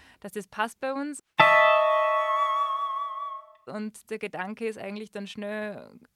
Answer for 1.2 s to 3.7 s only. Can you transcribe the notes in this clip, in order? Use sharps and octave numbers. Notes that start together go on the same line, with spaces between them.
D#5 E5 A5 C#6